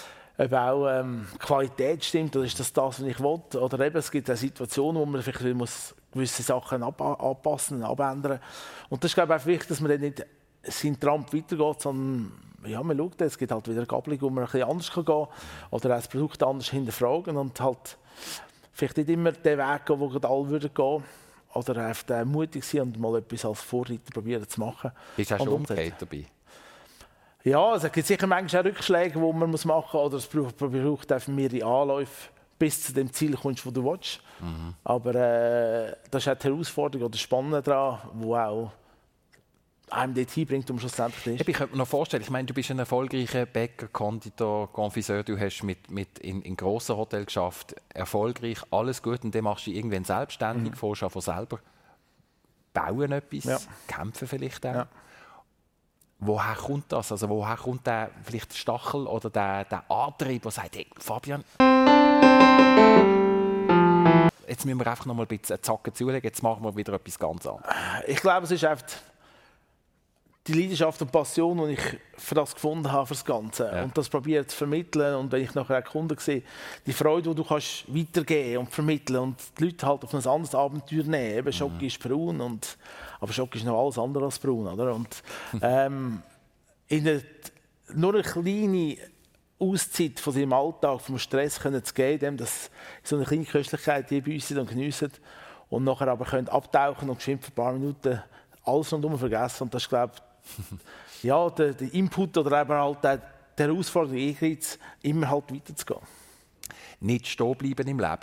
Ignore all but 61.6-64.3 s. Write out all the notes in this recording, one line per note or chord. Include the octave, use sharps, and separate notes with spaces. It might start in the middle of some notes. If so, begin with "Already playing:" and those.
Already playing: C4
D4
C4
C4
C4
A3
G3
F3
E3